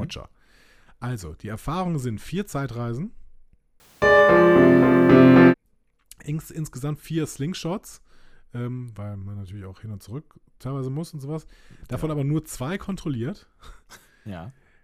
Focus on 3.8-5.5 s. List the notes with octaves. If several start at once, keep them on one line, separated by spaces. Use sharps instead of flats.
G#3 D5
F3
C3
F3
C3
F3